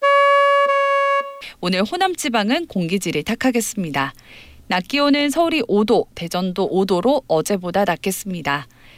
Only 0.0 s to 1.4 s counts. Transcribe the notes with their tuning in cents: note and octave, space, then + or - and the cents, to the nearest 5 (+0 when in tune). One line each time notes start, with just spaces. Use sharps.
C#5 +30
C#5 +10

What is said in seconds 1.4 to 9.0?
오늘 호남 지방은 공기질이 탁하겠습니다. 낮 기온은 서울이 5도, 대전도 5도로 어제보다 낮겠습니다.